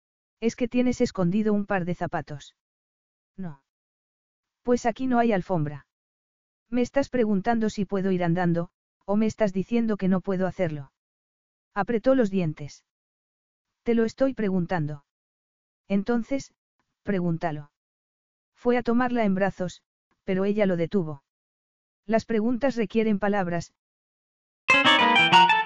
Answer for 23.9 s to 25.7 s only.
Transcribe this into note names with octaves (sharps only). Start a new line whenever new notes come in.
C#4 C5
C4 D#4 C#5 D5
G#3 A#3 D#4 B4
E3 G5
F3 F#4 A#5 F#6
A4 A5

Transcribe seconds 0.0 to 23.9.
Es que tienes escondido un par de zapatos. No. Pues aquí no hay alfombra. Me estás preguntando si puedo ir andando, o me estás diciendo que no puedo hacerlo. Apretó los dientes. Te lo estoy preguntando. Entonces, pregúntalo. Fue a tomarla en brazos, pero ella lo detuvo. Las preguntas requieren palabras,